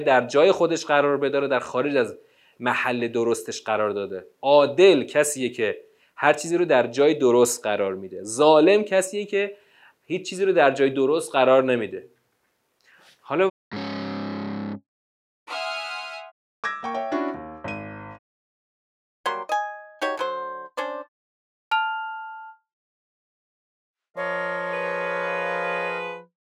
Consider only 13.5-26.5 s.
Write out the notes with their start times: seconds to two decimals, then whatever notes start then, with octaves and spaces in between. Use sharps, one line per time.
13.73 G#2 C#4
15.48 E5 F#5 G#5 C6 D#6 F6
16.64 D6 E6 G#6 A#6
16.83 A#3 G5 C#6
16.94 C#5 E5 G5
17.12 C#4 D4 E4 F#4
17.34 D#2
17.64 G#1 D#7
19.26 F#3 G3 A#3 C6
19.49 D#5 G#5
20.02 D#4 F#4 G4 C#5
20.17 D3 F#3 C5
20.77 C#4 D4 C5 D5
21.71 A5 F6 F7
24.17 F3 A#4 C#5 D#5 F5
24.72 G#4 B4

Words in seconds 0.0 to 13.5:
در جای خودش قرار بداره در خارج از محل درستش قرار داده. عادل کسیه که هر چیزی رو در جای درست قرار میده. ظالم کسیه که هیچ چیزی رو در جای درست قرار نمیده. حالا